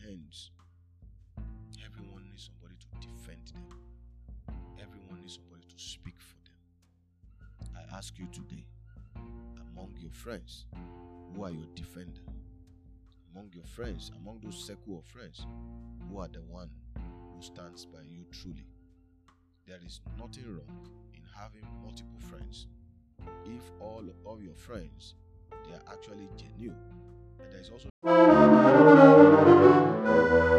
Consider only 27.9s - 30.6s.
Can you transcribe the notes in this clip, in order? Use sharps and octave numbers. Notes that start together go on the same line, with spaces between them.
F3 E4
D2 D#4
C3 D#4
C#4
D#3 D4
D4
D#3 C#4
G2 D4
D#4
D3
F4
E3 F#4
A2
E2 B4
E2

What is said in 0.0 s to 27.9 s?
hands. Everyone needs somebody to defend them. Everyone needs somebody to speak for them. I ask you today, among your friends, who are your defender? Among your friends, among those circle of friends, who are the one who stands by you truly? There is nothing wrong in having multiple friends if all of your friends they are actually genuine and there is also